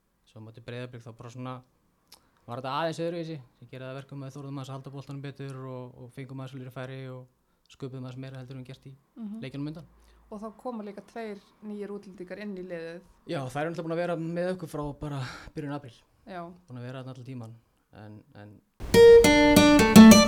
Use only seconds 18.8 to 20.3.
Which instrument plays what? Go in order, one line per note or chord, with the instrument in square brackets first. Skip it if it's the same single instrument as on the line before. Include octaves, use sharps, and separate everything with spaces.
[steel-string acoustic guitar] A#4
D4
D4
A3
A3
D5